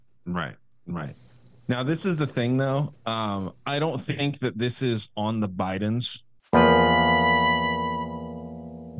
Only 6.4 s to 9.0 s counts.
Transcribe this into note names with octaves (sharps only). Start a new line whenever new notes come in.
E2 F3 A#3 B4 B5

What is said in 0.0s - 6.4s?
Right. Right. Now this is the thing though. Um, I don't think that this is on the Bidens.